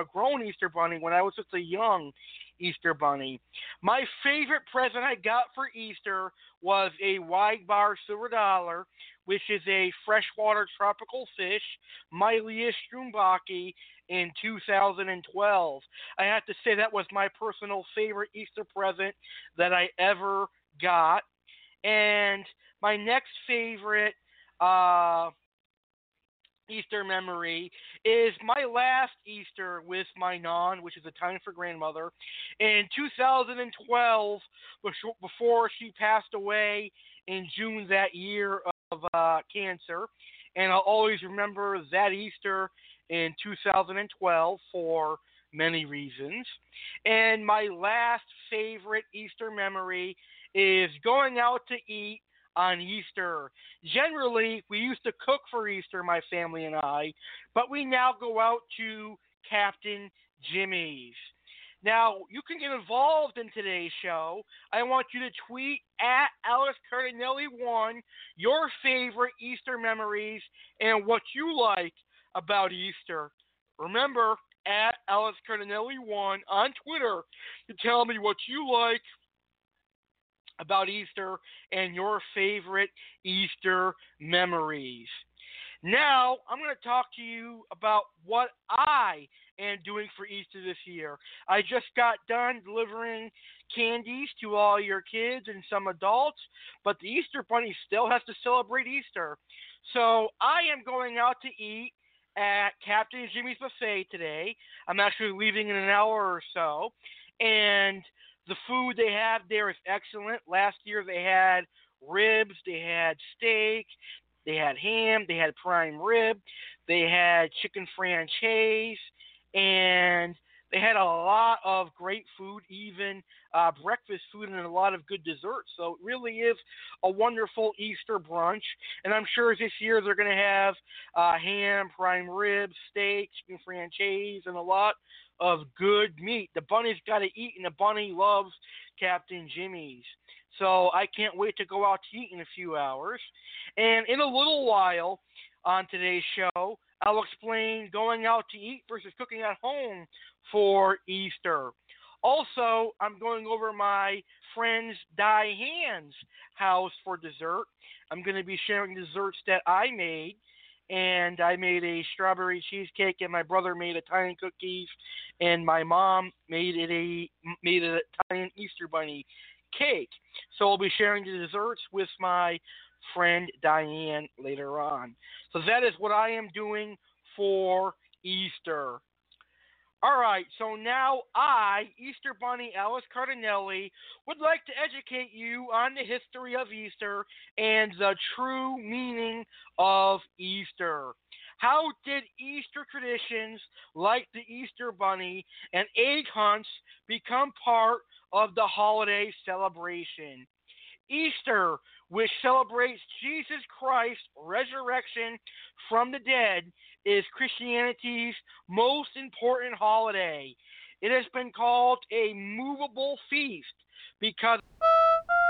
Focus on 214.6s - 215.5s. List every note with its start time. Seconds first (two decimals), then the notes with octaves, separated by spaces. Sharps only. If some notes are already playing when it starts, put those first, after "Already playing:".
214.83 E5
215.30 F5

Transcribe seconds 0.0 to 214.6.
a grown Easter Bunny when I was just a young Easter Bunny. My favorite present I got for Easter was a wide bar silver dollar which is a freshwater tropical fish, Myleus schomburgkii, in 2012. I have to say that was my personal favorite Easter present that I ever got. And my next favorite uh, Easter memory is my last Easter with my non, which is a time for grandmother, in 2012, before she passed away in June that year of uh, cancer, and I'll always remember that Easter in 2012 for many reasons. And my last favorite Easter memory is going out to eat on Easter. Generally, we used to cook for Easter, my family and I, but we now go out to Captain Jimmy's. Now, you can get involved in today's show. I want you to tweet at Alex Cardinale1 your favorite Easter memories and what you like about Easter. Remember, at Alex Cardinale1 on Twitter to tell me what you like about Easter and your favorite Easter memories. Now, I'm going to talk to you about what I am doing for Easter this year. I just got done delivering candies to all your kids and some adults, but the Easter Bunny still has to celebrate Easter. So I am going out to eat at Captain Jimmy's Buffet today. I'm actually leaving in an hour or so. And the food they have there is excellent. Last year they had ribs, they had steak, they had ham, they had prime rib, they had chicken francese, and they had a lot of great food, even uh, breakfast food, and a lot of good desserts. So it really is a wonderful Easter brunch. And I'm sure this year they're going to have uh, ham, prime rib, steak, chicken francese, and a lot of good meat. The bunny's got to eat, and the bunny loves Captain Jimmy's. So I can't wait to go out to eat in a few hours. And in a little while on today's show, I'll explain going out to eat versus cooking at home for Easter. Also, I'm going over my friend's Diane's house for dessert. I'm going to be sharing desserts that I made. And I made a strawberry cheesecake, and my brother made Italian cookies, and my mom made it a made an Italian Easter bunny cake. So I'll be sharing the desserts with my friend Diane later on. So that is what I am doing for Easter. All right, so now I, Easter Bunny Alex Cardinale, would like to educate you on the history of Easter and the true meaning of Easter. How did Easter traditions like the Easter Bunny and egg hunts become part of the holiday celebration. Easter, which celebrates Jesus Christ's resurrection from the dead, is Christianity's most important holiday. It has been called a movable feast because